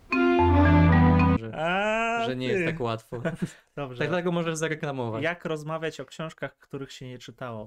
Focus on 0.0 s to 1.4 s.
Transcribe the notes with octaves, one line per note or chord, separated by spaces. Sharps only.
C4 F4
F2
D4
E3
G3 B3
C4